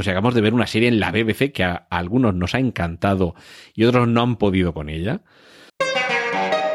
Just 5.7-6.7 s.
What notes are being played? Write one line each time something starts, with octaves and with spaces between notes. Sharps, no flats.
C5
B3
A#3
F#2
D#5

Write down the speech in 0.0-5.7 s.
Si acabamos de ver una serie en la BBC que a algunos nos ha encantado y otros no han podido con ella.